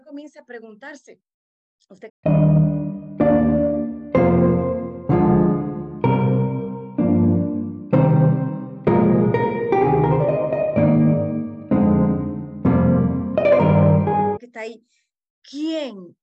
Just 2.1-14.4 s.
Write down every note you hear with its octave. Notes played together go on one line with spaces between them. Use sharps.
D#2 D#3 G3 D4 D#5
D#2 D#3 A#3 D4 D5
F2 C3 F3 A#3 C5
D2 D3 F3 G#3
C2 C3 G3 A#4
G2 F3 A#3 D4
C3 D#3 G3 C4 C5
C2 A#2 F3 G#3 A#4
A#4
G4
D2 C3 D#3 G#4
A#4
C5
D5
D#5
D#5
G#2 D#3 A#3 D#4 D5
F2 D3 G#3 C4 D#4
F2 C3 G3 A#3
D#5
D5
C5
G2 D#3 G3 A#4
G#4